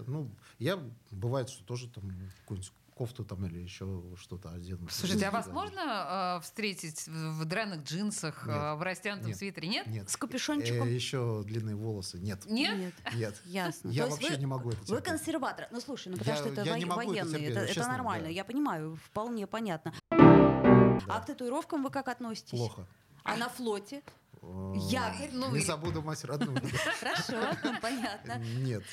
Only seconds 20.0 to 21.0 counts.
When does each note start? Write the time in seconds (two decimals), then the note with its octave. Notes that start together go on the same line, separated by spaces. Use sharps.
20.12 E4
20.19 C2 C3 E3 G3 D4
20.64 C2 B2 G3